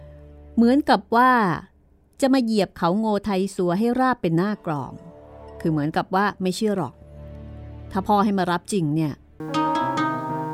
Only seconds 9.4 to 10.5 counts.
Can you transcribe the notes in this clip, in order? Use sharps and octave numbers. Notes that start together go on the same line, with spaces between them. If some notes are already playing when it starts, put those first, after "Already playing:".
Already playing: D#3
C#4
D#4
C#4
E4
C3
D#3 D#4
C3
D#3